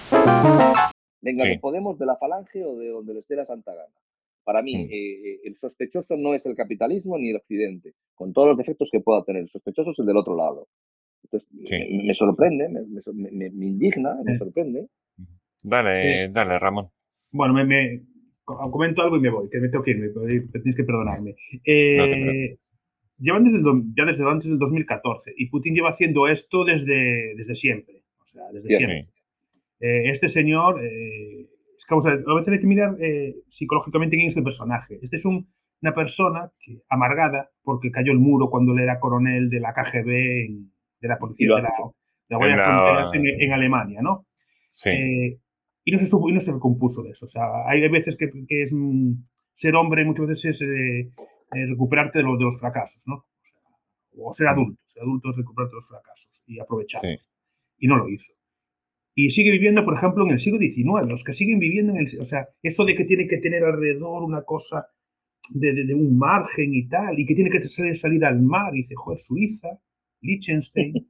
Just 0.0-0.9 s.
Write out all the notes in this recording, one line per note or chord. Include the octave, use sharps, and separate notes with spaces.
C4 C#4 E4 G#4 A4
B2 G#3 F4 G5 D6
D3 D#4
A#3 C4 A#4 E5 A#5
F#5 G#5 A5 C6 C#6 E6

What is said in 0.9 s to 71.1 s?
Vengan Sí. de Podemos, de la Falange o de donde les dé la santa gana. Para mí, Mm. eh, el sospechoso no es el capitalismo ni el occidente, con todos los defectos que pueda tener. El sospechoso es el del otro lado. Entonces, Sí. me, me sorprende, me, me- me- indigna, me Sí. sorprende. Dale, dale, Ramón. Bueno, me, comento algo y me voy, que me tengo que irme, tienes que perdonarme. Eh, No llevan desde el, ya desde antes del 2014 y Putin lleva haciendo esto desde, desde siempre. O sea, desde Bien. siempre. Eh, este señor, eh, es sea, a veces hay que mirar eh, psicológicamente quién es el personaje. Este es un- una persona que, amargada porque cayó el muro cuando él era coronel de la KGB, en- de la policía, de la, de la Guardia En la- Fronteras en, en Alemania, ¿no? Sí. Y no se supo y no se recompuso de eso. O sea, hay veces que, que es mm, ser hombre, muchas veces es eh, eh, recuperarte de los, de los fracasos, ¿no? O, ser adulto, ser adulto es recuperarte de los fracasos y aprovecharlos. Sí. Y no lo hizo. Y sigue viviendo, por ejemplo, en el siglo XIX, los que siguen viviendo en el... O sea, eso de que tiene que tener alrededor una cosa de, de, de un margen y tal, y que tiene que salir, salir al mar, y dice, joder, Suiza, Liechtenstein,